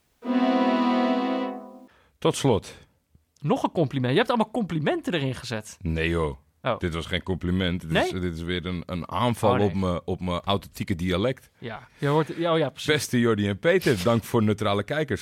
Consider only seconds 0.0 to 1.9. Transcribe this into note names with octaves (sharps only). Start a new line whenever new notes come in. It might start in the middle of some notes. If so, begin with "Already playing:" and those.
G#3 B3 C4 E4 F#4